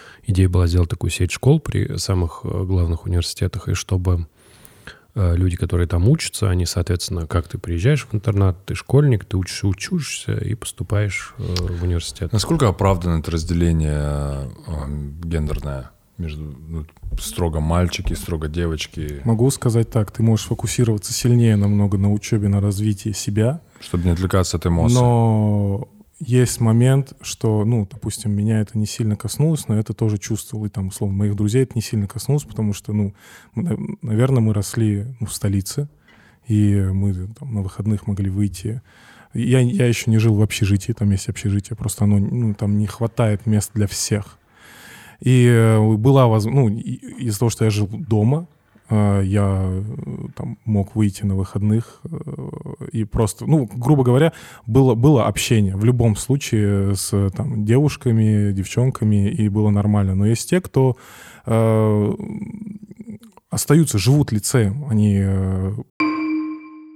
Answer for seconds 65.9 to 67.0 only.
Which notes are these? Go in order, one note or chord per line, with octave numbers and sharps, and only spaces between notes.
D#4